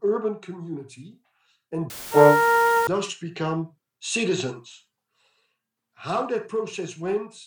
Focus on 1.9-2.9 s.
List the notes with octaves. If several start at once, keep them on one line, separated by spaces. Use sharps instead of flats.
D3 A#4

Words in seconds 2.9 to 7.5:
thus become citizens. How that process went